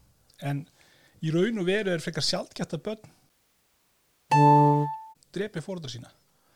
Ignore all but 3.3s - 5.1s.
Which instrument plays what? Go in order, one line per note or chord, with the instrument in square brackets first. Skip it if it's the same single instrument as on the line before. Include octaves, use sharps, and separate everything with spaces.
[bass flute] D3 [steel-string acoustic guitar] A5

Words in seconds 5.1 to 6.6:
drepi fóreldra sína.